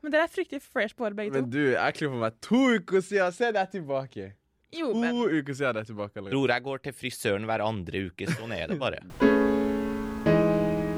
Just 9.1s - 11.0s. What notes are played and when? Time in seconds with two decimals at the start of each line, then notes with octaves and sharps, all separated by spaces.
9.20 A3 C#4 G#4 B4
10.26 E3 G#3 D#4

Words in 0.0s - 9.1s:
Men dere er fryktelig fresh på håret, begge Men to. du, jeg klipper meg to uker siden. Se, det er tilbake. Jo, To uker siden det er tilbake. Eller? Bror, jeg går til frisøren hver andre uke. Sånn er det bare.